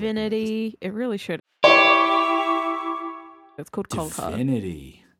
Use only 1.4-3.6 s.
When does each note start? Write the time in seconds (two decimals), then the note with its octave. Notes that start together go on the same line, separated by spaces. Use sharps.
1.64 E4 G4 C#5 C#6 D6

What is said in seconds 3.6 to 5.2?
It's called cold heart. Divinity.